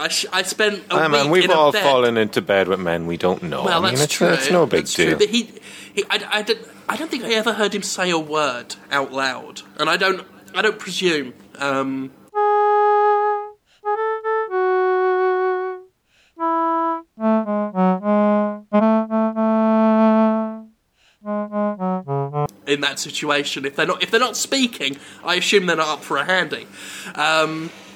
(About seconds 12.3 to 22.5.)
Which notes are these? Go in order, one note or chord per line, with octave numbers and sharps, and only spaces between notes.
G#4
G#4
A4
A4
F#4
E4
A3
G#3
F#3
G#3
G#3
A3
A3
A3
G#3
G#3
F#3
C#3
D3